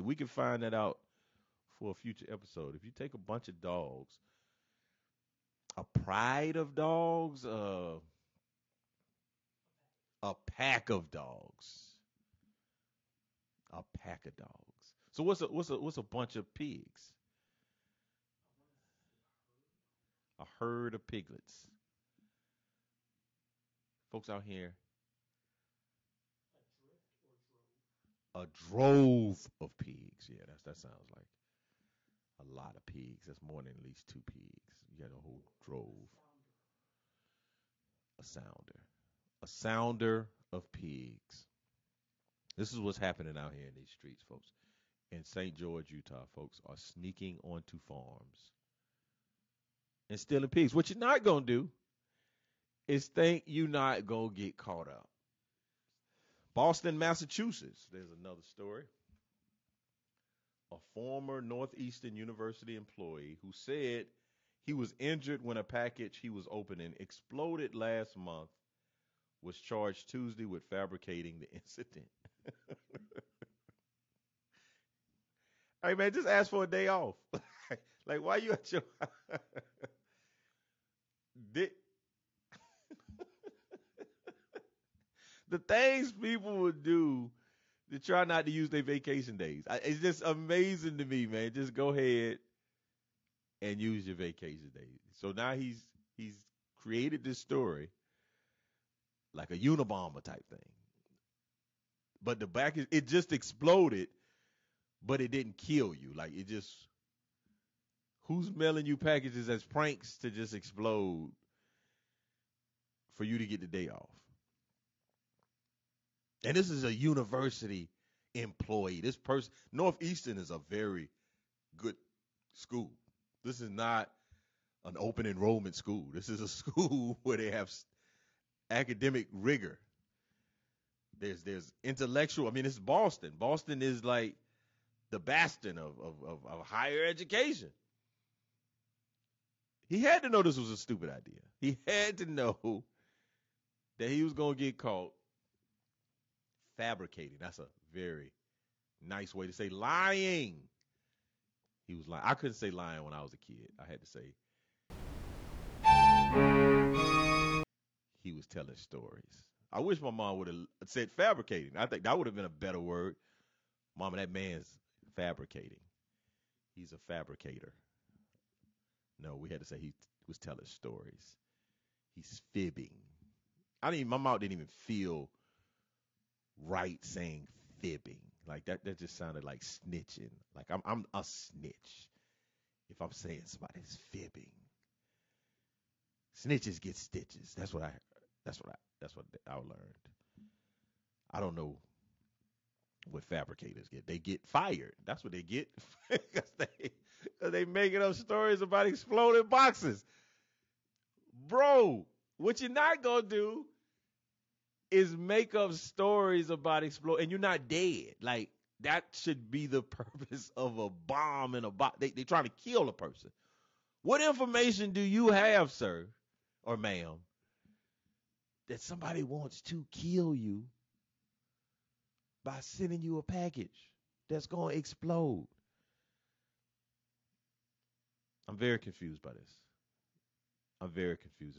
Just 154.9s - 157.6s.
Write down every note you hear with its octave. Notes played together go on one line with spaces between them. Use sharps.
C#2 G5 A5
C#3 G#3
D#3 C#6 D#6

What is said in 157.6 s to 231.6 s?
he was telling stories. I wish my mom would have said fabricating. I think that would have been a better word. Mama, that man's fabricating. He's a fabricator. No, we had to say he was telling stories. He's fibbing. I didn't. My mouth didn't even feel right saying fibbing. Like that that just sounded like snitching. Like I'm I'm a snitch if I'm saying somebody's fibbing. Snitches get stitches. That's what I that's what I that's what I learned. I don't know what fabricators get. They get fired. That's what they get because they cause they making up stories about exploding boxes. Bro, what you're not gonna do is make up stories about explode, and you're not dead. Like that should be the purpose of a bomb and a box. They they trying to kill a person. What information do you have, sir or ma'am, that somebody wants to kill you by sending you a package that's going to explode? I'm very confused by this. I'm very confused.